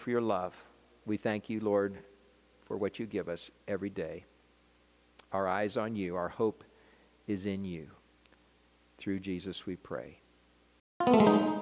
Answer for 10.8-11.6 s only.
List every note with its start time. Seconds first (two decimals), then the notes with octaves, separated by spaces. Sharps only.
11.00 F4
11.07 B3
11.14 A3
11.20 G#3
11.27 D#4